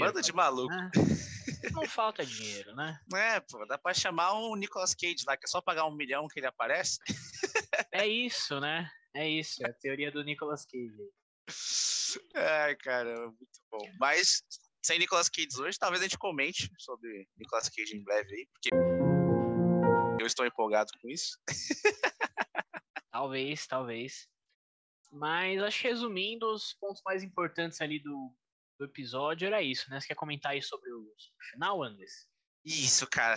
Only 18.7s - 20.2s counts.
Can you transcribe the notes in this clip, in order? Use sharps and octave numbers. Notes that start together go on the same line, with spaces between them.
F2 C5
C#3 F3
A#2
F3
A#2 A#4